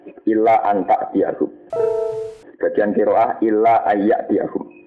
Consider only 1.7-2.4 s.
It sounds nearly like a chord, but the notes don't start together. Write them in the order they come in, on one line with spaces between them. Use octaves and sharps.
E5 A#4 A4